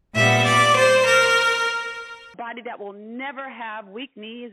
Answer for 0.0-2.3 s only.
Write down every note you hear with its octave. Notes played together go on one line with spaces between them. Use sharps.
A#2 G3 B3 E5
D5
C5
A#4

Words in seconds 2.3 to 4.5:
body that will never have weak knees,